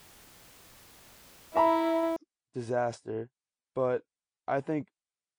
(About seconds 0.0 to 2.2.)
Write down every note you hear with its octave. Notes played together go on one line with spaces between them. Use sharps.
E4 E5 A#5 B5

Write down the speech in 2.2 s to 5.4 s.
disaster. But I think